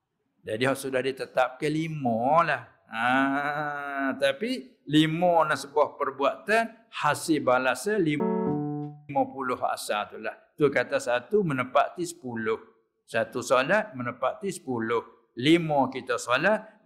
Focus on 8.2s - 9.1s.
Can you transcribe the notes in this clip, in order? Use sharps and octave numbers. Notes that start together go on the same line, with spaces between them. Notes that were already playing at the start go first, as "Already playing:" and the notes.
Already playing: F#3 A3
D3